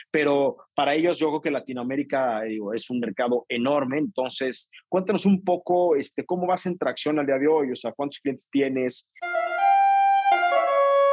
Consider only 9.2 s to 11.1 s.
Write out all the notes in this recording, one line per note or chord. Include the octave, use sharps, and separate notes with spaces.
F5
E5
F5
G5
G5
F5
F5
C#5
E5
C#5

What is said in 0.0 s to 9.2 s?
Pero para ellos yo creo que Latinoamérica digo, es un mercado enorme, entonces cuéntanos un poco este, cómo vas en tracción al día de hoy, o sea, cuántos clientes tienes.